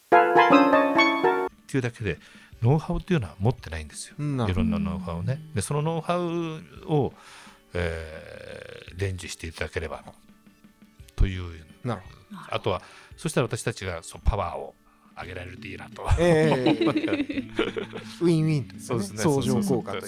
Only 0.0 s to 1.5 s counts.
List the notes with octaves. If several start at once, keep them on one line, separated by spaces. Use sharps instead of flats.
F4 A4 B4 F5 G#5
F4 A#4 G#5 A5 B5 C6
C#4 D4 C5 D#6 E6
C#5 D#5 A5
E4 A5 C#6
F#4 A#4 A5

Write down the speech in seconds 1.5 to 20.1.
ていうだけでノウハウっていうのは持ってないんですよ。いろんなノウハウをね。でそのノウハウを、えー伝授していただければというなるほあとはそしたら私たちがそうパワーを上げられるといいなと。どええ。ウィンウィンですね。そうですね。相乗効果というかね。